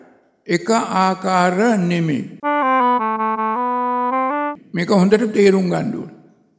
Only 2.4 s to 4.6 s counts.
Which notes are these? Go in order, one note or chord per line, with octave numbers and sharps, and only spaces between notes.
D4
C4
B3
A3
A3
A3
B3
C4
D4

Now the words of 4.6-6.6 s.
මේක හොඳට තේරුම් ගණ්ඩුව.